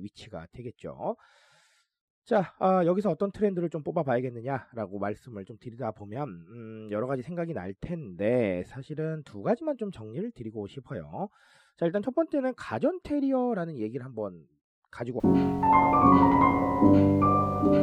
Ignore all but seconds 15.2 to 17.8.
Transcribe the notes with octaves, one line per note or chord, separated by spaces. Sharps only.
F#2 C#3 F#3
A5
C6
C6
D6
F2 C#3 F#3 C#6
B5
A#5
B5
C6
G2 D3 G3
D6
D3 G3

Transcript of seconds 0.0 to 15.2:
위치가 되겠죠. 자, 아, 여기서 어떤 트렌드를 좀 뽑아봐야겠느냐라고 말씀을 좀 드리다 보면 음, 여러 가지 생각이 날 텐데 사실은 두 가지만 좀 정리를 드리고 싶어요. 자, 일단 첫 번째는 가전 테리어라는 얘기를 한번 가지고